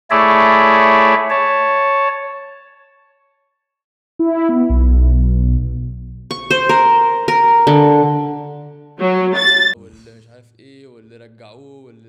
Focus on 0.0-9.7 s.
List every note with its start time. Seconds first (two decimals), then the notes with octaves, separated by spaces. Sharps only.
0.11 A3 E4 G#4 C#5 D5 E5
1.30 C#5 A5
4.19 E4
4.49 B3
4.69 B1
6.31 C#6
6.51 C5
6.69 A#4
7.28 A#4
7.67 D3
8.98 F#3
9.34 A6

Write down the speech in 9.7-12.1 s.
واللي مش عارف إيه واللي رجعوه واللي